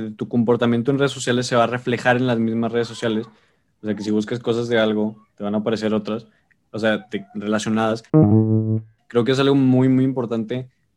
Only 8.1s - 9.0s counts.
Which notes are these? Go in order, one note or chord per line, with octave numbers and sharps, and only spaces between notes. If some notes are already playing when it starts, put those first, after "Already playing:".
D#3
G#2
A2